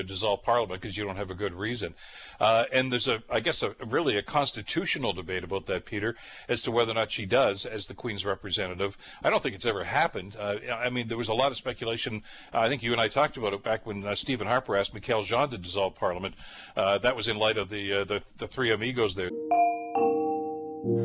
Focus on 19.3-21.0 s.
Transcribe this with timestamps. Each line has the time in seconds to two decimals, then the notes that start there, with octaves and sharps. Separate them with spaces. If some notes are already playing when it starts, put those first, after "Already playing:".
Already playing: A#3 D#4 A#4
19.51 F5
19.95 A#3 D#4 A#4 G5
20.83 A#2 G3 A#3 F4